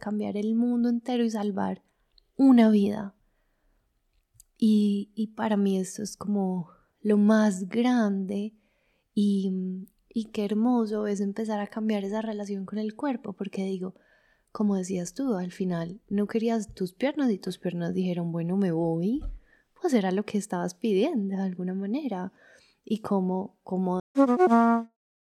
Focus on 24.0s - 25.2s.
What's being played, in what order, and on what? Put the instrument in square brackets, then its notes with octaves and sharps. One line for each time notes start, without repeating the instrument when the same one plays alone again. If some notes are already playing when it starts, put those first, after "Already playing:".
[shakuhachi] C#4
B3
F#4
A#3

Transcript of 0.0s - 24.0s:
cambiar el mundo entero y salvar una vida. Y, y para mí esto es como lo más grande y, y qué hermoso es empezar a cambiar esa relación con el cuerpo, porque digo, como decías tú, al final no querías tus piernas y tus piernas dijeron, bueno, me voy, pues era lo que estabas pidiendo de alguna manera. Y como, como